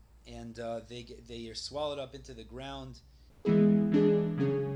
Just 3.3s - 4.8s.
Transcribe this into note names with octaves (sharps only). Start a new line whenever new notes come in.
E3 G#3 B3 E4 G#4
E3 G#3 D4 G#4
C#3 F#3 C#4 G#4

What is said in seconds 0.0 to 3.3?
and uh, they they are swallowed up into the ground